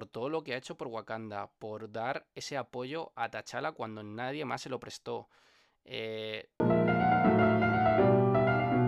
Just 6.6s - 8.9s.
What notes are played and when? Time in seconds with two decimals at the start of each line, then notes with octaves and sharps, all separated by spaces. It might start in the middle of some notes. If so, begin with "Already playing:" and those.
Already playing: A#2 F3 G#3 A#4
6.70 E5
6.88 F5
7.00 F#5
7.12 F5
7.24 A2 F#3 A3 E5
7.39 F5
7.42 E5
7.62 F5
7.73 F#5
7.86 E5
7.98 B2 G3 D5
8.35 E5
8.47 F5
8.59 F5
8.72 B2